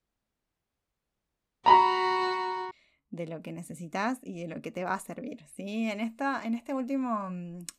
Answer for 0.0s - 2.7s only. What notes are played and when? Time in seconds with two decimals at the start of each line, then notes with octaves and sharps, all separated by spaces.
1.66 F#4 A#5 B5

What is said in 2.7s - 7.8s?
de lo que necesitas y de lo que te va a servir. ¿sí? En, esta, en este último mm,